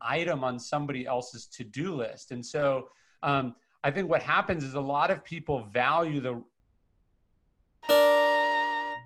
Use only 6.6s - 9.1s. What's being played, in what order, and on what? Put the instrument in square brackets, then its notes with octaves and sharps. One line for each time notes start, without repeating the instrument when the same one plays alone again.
[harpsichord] D4 A#4 D5 [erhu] A#5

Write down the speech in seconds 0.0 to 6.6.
item on somebody else's to do list. And so um, I think what happens is a lot of people value the,